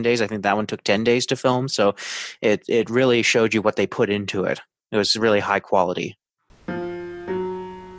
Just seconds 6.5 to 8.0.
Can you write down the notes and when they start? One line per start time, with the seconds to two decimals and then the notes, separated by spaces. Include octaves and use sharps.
6.68 F3
7.28 F#3